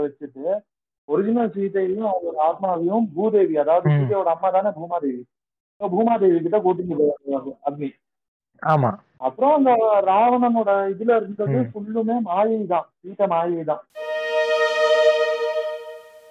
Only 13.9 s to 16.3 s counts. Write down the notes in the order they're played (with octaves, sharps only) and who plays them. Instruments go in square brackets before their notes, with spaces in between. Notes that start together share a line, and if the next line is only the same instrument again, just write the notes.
[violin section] A#4 D#5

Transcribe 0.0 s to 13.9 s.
வச்சுட்டு ஒரிஜினல் சீதையையும் அவரோட ஆத்மாவையும் பூதேவி அதாவது. சீதையோட அம்மா தானே பூமாதேவி பூமாதேவி கிட்ட கூட்டிட்டு போவாங்க அக்னி ஆமா அப்புறம் அந்த ராவணனோட இதுல இருந்தது. ஃபுல்லுமே மாயை தான் சீதை மாயை தான்